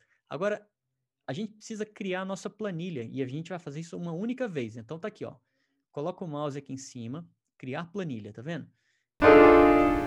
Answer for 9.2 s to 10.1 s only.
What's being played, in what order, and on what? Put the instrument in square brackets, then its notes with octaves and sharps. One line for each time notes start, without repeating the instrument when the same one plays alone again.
[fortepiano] D4 D#4 F4 G#4 A4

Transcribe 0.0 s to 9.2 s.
Agora, a gente precisa criar a nossa planilha e a gente vai fazer isso uma única vez. Então, tá aqui, ó. Coloca o mouse aqui em cima, criar planilha, tá vendo?